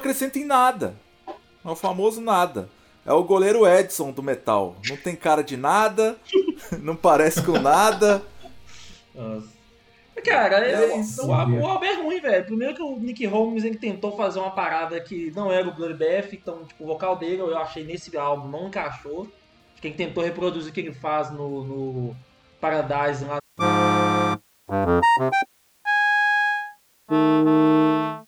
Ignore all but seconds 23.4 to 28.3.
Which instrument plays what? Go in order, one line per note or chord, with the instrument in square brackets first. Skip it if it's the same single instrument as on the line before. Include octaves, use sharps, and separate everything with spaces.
[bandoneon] G#2 F3 D6
G2
F2
A#5
C3
G5
[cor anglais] G#5
[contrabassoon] D#3 [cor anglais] A3
[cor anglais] A3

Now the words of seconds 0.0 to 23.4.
acrescenta em nada. É o famoso nada. É o goleiro Edson do metal. Não tem cara de nada. não parece com nada. Nossa. Cara, é, o, álbum, o álbum é ruim, velho. Primeiro que o Nick Holmes ele tentou fazer uma parada que não era o Bloodbath, então, tipo, o vocal dele eu achei nesse álbum não encaixou. Quem tentou reproduzir o que ele faz no, no Paradise lá